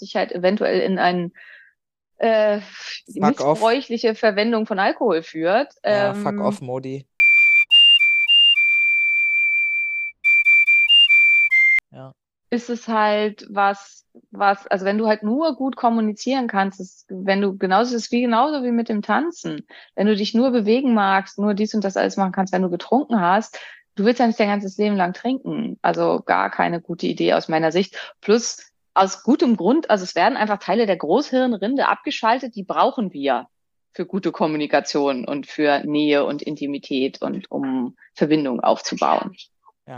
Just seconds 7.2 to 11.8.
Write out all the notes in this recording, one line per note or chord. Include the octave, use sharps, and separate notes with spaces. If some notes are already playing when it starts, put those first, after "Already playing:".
Already playing: D7
F7
D7
F7
D7
D7
D7
D7
F7
D7
C7